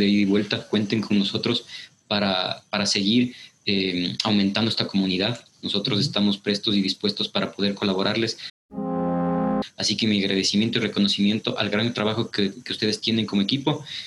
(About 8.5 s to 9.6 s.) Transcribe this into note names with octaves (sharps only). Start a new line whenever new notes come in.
F3 G#3 C4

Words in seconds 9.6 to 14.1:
Así que mi agradecimiento y reconocimiento al gran trabajo que, que ustedes tienen como equipo.